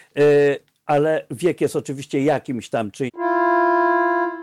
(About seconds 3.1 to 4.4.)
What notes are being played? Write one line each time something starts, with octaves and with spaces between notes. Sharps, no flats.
E4 F4